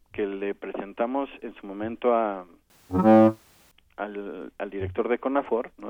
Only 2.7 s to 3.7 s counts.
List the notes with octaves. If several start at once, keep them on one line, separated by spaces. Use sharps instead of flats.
F#2
F#3
A2